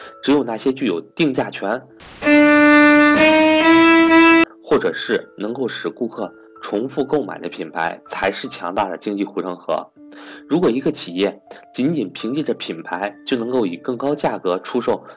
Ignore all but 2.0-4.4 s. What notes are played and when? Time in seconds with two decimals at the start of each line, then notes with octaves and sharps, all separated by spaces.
2.24 D4
3.17 D#4
3.63 E4
4.10 E4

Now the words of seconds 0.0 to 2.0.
只有那些具有定价权